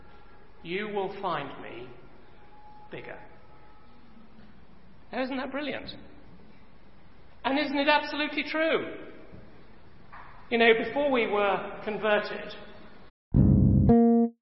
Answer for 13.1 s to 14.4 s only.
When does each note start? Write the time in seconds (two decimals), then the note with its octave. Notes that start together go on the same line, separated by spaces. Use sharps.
13.34 F#1 C2 G#2
13.89 A#3